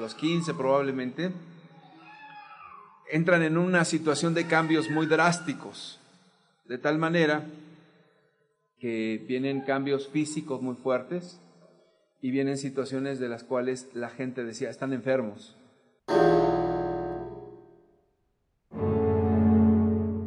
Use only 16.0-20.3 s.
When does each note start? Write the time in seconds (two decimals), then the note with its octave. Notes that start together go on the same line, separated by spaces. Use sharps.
16.09 B1 E2 G2 F3
18.72 F#2 A2 D3 G#3 A3